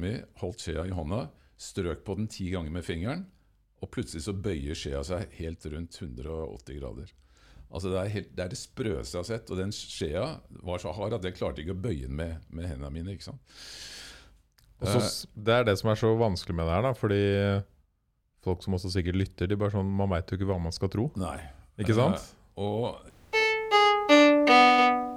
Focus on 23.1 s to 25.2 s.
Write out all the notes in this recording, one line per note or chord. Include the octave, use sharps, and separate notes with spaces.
A4
G#4
D4
B3